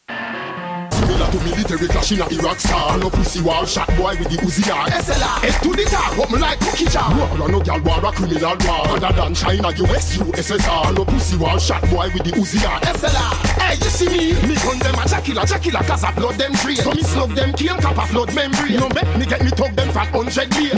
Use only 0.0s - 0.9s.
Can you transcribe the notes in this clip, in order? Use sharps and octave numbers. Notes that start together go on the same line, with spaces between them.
A3 A#3 C#4 F4 D5 G5
E4 F#4 C5 C#5
F3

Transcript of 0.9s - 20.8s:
Similar to military clash in a Iraq star. No pussy war, shot boy with the Uzi R. SLR, head to the top, what me like cookie jar. War, no gal war a criminal war. Other than China, US, USSR. No pussy war, shot boy with the Uzi R. SLR, hey, you see me? Me gun them a jackilla, jackilla, cause I blood them tree. So me slug them, kill cap a flood membrane. No make me get me tug them fat hundred year.